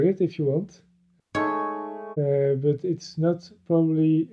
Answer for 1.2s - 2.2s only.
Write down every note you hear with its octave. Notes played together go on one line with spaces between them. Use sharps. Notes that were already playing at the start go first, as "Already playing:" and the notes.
G#3 A3 D#4 C#5 C#6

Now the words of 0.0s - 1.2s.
it if you want,